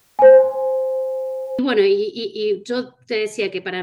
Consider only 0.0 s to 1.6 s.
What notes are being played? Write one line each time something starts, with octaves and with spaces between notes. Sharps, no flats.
C5 G#5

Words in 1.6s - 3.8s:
bueno, y, yo te decía que para